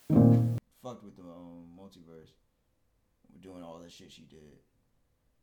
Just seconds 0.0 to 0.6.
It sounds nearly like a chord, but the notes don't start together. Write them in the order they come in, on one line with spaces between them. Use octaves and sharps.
D#3 C4 A#2